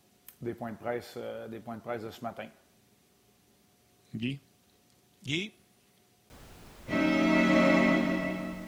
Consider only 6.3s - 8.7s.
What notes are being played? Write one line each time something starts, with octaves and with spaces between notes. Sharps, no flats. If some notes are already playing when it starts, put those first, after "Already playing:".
D#2 F#3 C#4 D#4 E5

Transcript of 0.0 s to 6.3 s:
des points de presse, euh, des points de presse de ce matin. Guy? Guy?